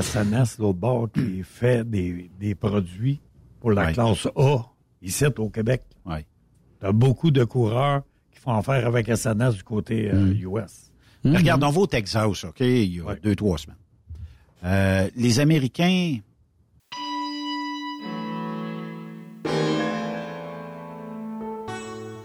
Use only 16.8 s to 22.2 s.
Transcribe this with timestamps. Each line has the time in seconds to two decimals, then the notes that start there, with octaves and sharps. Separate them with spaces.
16.93 D4 B5
17.99 E3 F#3 A3
19.45 E2 D#3 E3 A3 A#3 C4 G4
19.79 F5 G#6
21.41 A4
21.68 A2 F#4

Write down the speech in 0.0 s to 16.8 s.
SNS, l'autre bord, qui fait des, des produits pour la Ouais. classe A, ici au Québec. Ouais. Tu as beaucoup de coureurs qui font affaire avec SNS du côté euh, US. Mais Regarde, on va au Texas, OK, il y a deux, trois semaines. Euh, les Américains,